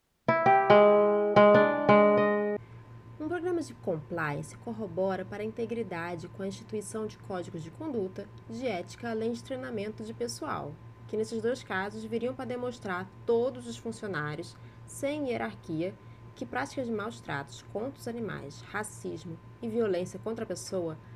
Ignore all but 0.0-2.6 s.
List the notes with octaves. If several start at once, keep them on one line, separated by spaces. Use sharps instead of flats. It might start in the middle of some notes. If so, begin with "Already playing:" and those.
E4
G4
G#3
G#3
D4
G#3
D#5